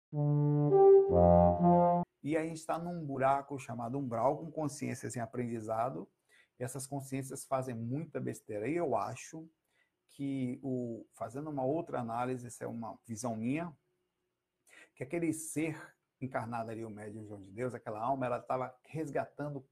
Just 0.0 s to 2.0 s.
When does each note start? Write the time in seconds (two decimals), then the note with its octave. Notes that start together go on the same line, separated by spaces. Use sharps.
0.14 D3
0.71 G4
1.10 F2
1.60 F3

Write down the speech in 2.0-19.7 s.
E a gente está num buraco chamado umbral com consciências em aprendizado. Essas consciências fazem muita besteira. E eu acho que, o, fazendo uma outra análise, essa é uma visão minha, que aquele ser encarnado ali o médium João de Deus, aquela alma, ela estava resgatando